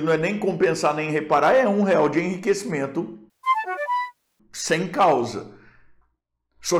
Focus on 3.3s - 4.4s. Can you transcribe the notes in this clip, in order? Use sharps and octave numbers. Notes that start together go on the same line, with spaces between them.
C6
A5
F#4
D5
B5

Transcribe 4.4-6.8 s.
sem causa. Só